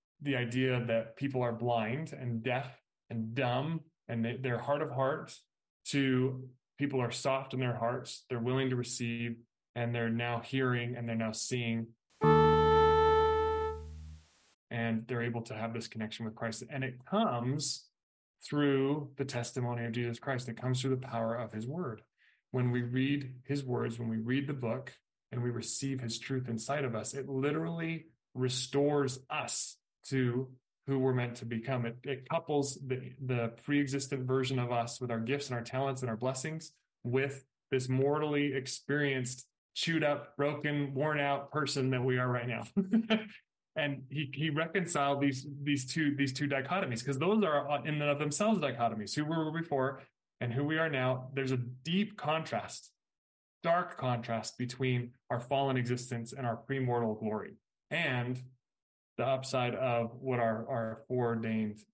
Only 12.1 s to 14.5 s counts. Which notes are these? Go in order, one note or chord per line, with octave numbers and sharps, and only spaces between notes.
D#2 A4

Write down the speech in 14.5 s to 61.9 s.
and they're able to have this connection with Christ. And it comes through the testimony of Jesus Christ, it comes through the power of his word. When we read his words, when we read the book, and we receive his truth inside of us, it literally restores us to who we're meant to become. It, it couples the, the pre existent version of us with our gifts and our talents and our blessings with this mortally experienced, chewed up, broken, worn out person that we are right now. and he he reconciled these these two these two dichotomies because those are uh, in and of themselves dichotomies who we were before and who we are now there's a deep contrast stark contrast between our fallen existence and our premortal glory and the upside of what our, our foreordained